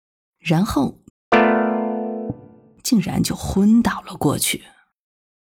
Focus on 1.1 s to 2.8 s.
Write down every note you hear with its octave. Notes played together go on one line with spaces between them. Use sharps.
A3 B3 F4 A#4 D5 F5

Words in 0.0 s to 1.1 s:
然后。